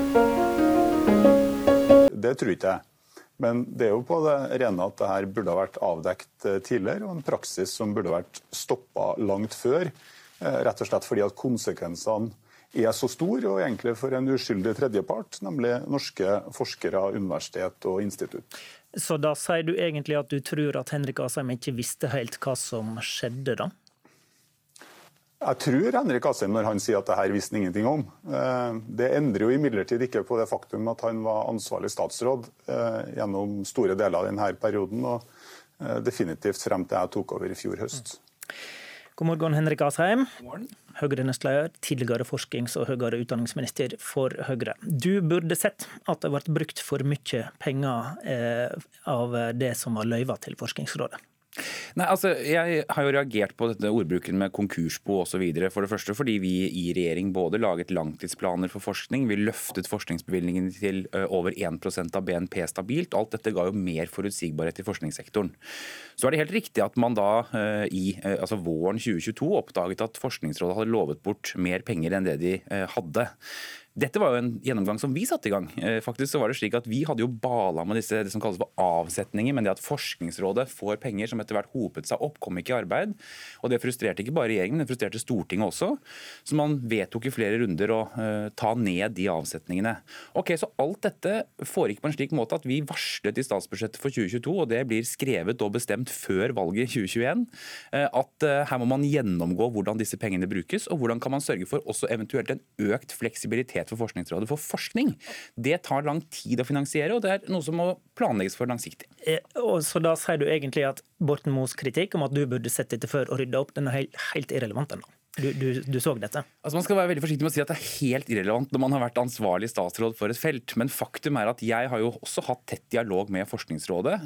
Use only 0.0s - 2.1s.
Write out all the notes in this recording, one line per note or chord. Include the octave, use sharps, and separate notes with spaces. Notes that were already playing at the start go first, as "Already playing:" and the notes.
Already playing: C#4 C#5
A#3 A#4
F4
D#4
F4
D#4
G#3 G#4
C#4 C#5
C#4 C#5
C#4 C#5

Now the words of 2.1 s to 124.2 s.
Det tror ikke jeg. Men det er jo på det rene at dette burde ha vært avdekt tidligere, og en praksis som burde ha vært stoppa langt før. Eh, rett og slett fordi at konsekvensene er så store, og egentlig for en uskyldig tredjepart, nemlig norske forskere, universitet og institutt. Så da sier du egentlig at du tror at Henrik Asheim ikke visste helt hva som skjedde, da? Jeg tror Henrik Asheim når han sier at det her visste han ingenting om. Eh, det endrer jo imidlertid ikke på det faktum at han var ansvarlig statsråd eh, gjennom store deler av denne perioden, og definitivt frem til jeg tok over i fjor høst. God morgen, Henrik Asheim. Høyre-nestleder, tidligere forsknings- og høyere utdanningsminister for Høyre. Du burde sett at det ble brukt for mye penger eh, av det som var løyva til Forskningsrådet. Nei, altså, Jeg har jo reagert på dette ordbruken med konkursbo osv. For det første fordi vi i regjering både laget langtidsplaner for forskning, vi løftet forskningsbevilgningene til over 1% av BNP stabilt. Alt dette ga jo mer forutsigbarhet i forskningssektoren. Så er det helt riktig at man da i altså våren 2022 oppdaget at Forskningsrådet hadde lovet bort mer penger enn det de hadde. Dette var jo en gjennomgang som vi satte i gang. Eh, faktisk så var det slik at Vi hadde jo bala med disse, det som kalles for avsetninger, men det at Forskningsrådet får penger som etter hvert hopet seg opp, kom ikke i arbeid. Og Det frustrerte ikke bare regjeringen, men det frustrerte Stortinget også. Så man vedtok i flere runder å uh, ta ned de avsetningene. Ok, Så alt dette foregikk på en slik måte at vi varslet i statsbudsjettet for 2022, og det blir skrevet og bestemt før valget i 2021, uh, at uh, her må man gjennomgå hvordan disse pengene brukes, og hvordan kan man sørge for også eventuelt en økt fleksibilitet kapasitet for Forskningsrådet for forskning. Det tar lang tid å finansiere, og det er noe som må planlegges for langsiktig. Eh, så da sier du egentlig at Borten Moes kritikk om at du burde sett dette før og rydde opp, den er helt irrelevant ennå? Du, du, du, så dette? Altså Man skal være veldig forsiktig med å si at det er helt irrelevant når man har vært ansvarlig statsråd for et felt. Men faktum er at jeg har jo også hatt tett dialog med Forskningsrådet.